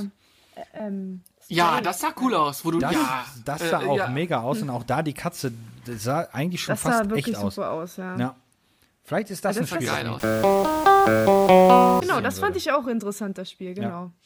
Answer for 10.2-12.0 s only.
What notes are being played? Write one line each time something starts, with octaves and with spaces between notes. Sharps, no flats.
A2
G3
D#4
G4
A2
G3
F#3
B3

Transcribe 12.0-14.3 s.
Genau, das fand würde. ich auch interessant, das Spiel, genau.